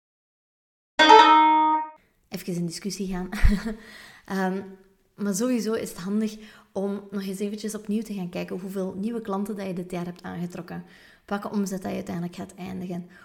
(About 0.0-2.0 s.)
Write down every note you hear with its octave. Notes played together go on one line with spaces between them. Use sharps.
D#4
A4
D#4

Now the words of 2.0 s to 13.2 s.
even in discussie gaan. um, maar sowieso is het handig om nog eens eventjes opnieuw te gaan kijken hoeveel nieuwe klanten dat je dit jaar hebt aangetrokken. Welke omzet dat je uiteindelijk gaat eindigen.